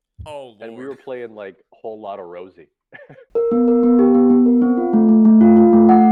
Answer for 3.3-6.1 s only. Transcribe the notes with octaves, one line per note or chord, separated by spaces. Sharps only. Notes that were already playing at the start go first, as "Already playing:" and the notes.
A#4
B3
A#4
B3
G4
B3
B3
A#4
C4
F4
A3
A3
A3
F4
F4
A3
F#5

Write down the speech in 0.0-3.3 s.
Oh, Lord. and we were playing like a Whole Lotta Rosie.